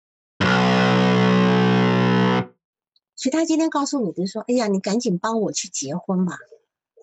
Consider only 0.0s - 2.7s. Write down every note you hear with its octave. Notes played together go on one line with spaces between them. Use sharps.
B1 G2